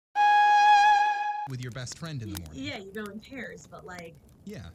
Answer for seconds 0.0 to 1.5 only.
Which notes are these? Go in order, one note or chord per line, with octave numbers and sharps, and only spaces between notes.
G#5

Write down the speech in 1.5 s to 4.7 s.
with your best friend in the morning. Yeah, you go in pairs, but like, Yeah.